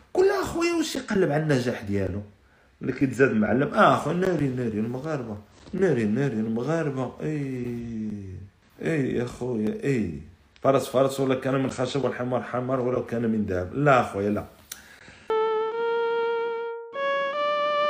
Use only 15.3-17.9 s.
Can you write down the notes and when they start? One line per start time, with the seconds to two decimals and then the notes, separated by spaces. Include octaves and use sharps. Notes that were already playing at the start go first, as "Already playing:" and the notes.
Already playing: A4
15.75 A#4
16.96 C#5
17.37 D5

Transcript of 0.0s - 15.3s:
كل اخويا واش يقلب على النجاح ديالو؟ ملي كيتزاد معلم. آه أخو ناري ناري المغاربة. ناري ناري المغاربة. إي إي يا خويا إي. فرس فرس ولا كان من خشب والحمار حمار ولو كان من ذهب. لا خويا لا.